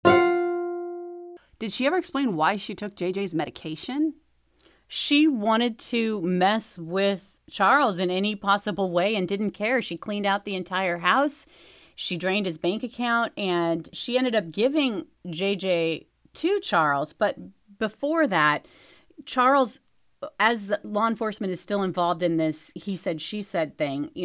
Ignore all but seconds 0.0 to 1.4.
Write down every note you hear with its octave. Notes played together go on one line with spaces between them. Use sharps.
F4 F5 F#5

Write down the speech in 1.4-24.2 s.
did she ever explain why she took JJ's medication? She wanted to mess with Charles in any possible way and didn't care. She cleaned out the entire house. She drained his bank account and she ended up giving JJ to Charles. But before that, Charles as the law enforcement is still involved in this he said she said thing you